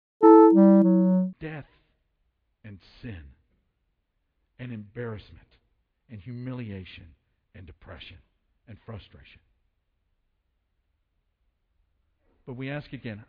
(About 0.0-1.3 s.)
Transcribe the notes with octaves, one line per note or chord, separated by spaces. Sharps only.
E4 A4
G3
F#3